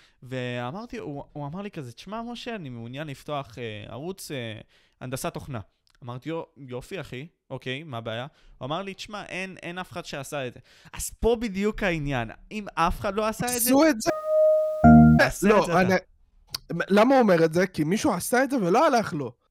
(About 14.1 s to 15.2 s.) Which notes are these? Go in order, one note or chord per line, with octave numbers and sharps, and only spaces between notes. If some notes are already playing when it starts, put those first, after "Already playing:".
Already playing: D#5
D#2 D#3 A#3 F5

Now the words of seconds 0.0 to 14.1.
ואמרתי, הוא, הוא אמר לי כזה, תשמע, משה, אני מעוניין לפתוח אה, ערוץ אה, הנדסת תוכנה. אמרתי יופי, אחי, אוקיי, מה הבעיה? הוא אמר לי, תשמע, אין, אין אף אחד שעשה את זה. אז פה בדיוק העניין. אם אף אחד לא עשה את זה, עשו את זה?